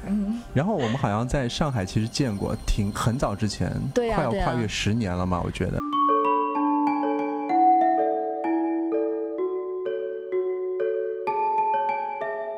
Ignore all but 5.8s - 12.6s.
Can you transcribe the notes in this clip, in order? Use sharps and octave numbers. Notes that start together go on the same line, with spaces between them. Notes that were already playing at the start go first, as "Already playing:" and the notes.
Already playing: D4 D6
C#6
A4 C#5
B5
D4 A5
G#5
A4 C#5
G#5
E4 F#5
E5
A4 D5
E4 G#5
A4 D5
F#4
A4 C#5
F#4
A4 C#5
G#4 A5
A5
C#5
G#5
G#4 E5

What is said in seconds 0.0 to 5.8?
嗯，然后我们好像在上海其实见过，挺很早之前，对呀快要跨越十年了嘛，我觉得。